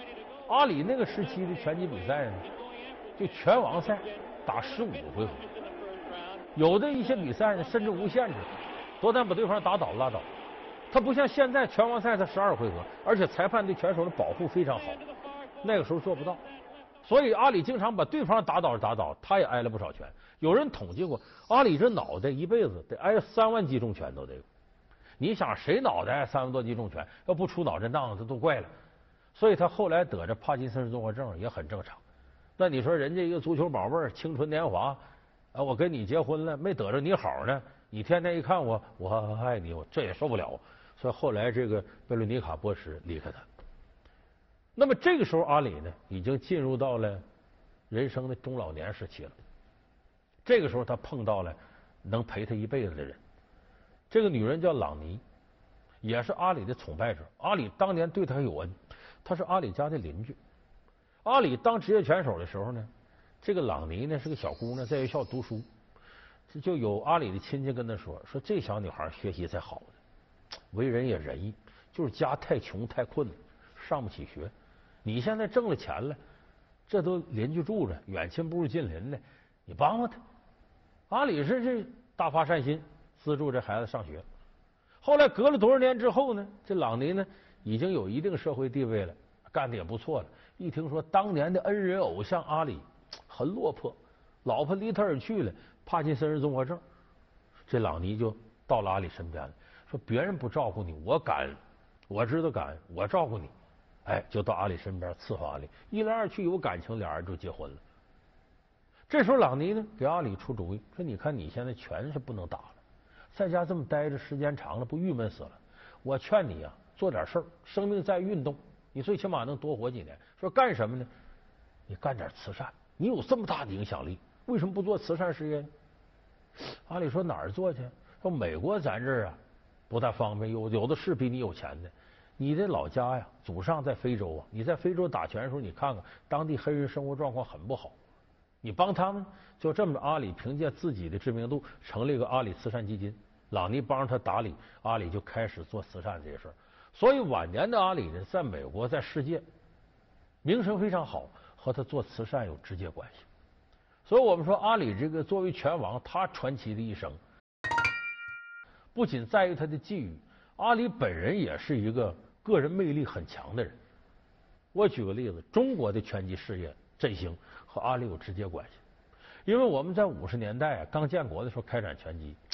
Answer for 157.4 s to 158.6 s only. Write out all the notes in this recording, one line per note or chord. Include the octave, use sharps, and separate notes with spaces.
A#6
A#5
F6
D7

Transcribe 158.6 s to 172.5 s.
不仅在于他的际遇，阿里本人也是一个。个人魅力很强的人，我举个例子，中国的拳击事业振兴和阿里有直接关系。因为我们在五十年代刚建国的时候开展拳击，